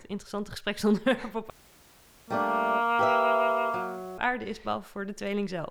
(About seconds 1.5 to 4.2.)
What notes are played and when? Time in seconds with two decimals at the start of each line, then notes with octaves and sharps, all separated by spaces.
2.30 G3 A3 A#3 D4
2.99 G4 B4 E5
3.74 F#3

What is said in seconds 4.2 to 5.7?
aarde is... behalve voor de tweeling zelf.